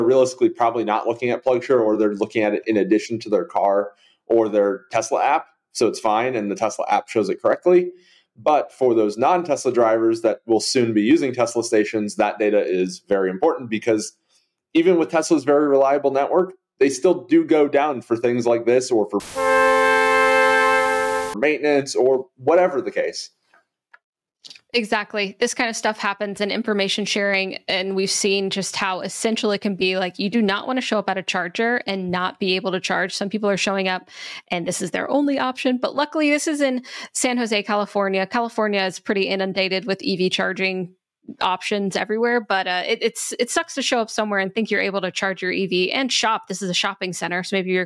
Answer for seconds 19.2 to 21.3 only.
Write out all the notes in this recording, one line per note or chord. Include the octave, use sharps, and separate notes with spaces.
C4 A4 C5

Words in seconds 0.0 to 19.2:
realistically probably not looking at PlugShare or they're looking at it in addition to their car or their Tesla app. So it's fine and the Tesla app shows it correctly. But for those non Tesla drivers that will soon be using Tesla stations, that data is very important because even with Tesla's very reliable network, they still do go down for things like this or for